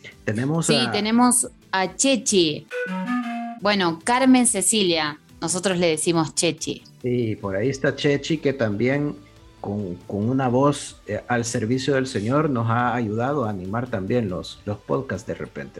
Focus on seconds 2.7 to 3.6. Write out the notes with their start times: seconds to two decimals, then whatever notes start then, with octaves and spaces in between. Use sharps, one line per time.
2.71 B4
2.87 F#3
3.06 B3
3.22 A#3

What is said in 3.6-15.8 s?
Bueno, Carmen Cecilia. Nosotros le decimos Chechi. Sí, por ahí está Chechi que también con, una voz eh, al servicio del Señor nos ha ayudado a animar también los, los podcasts de repente.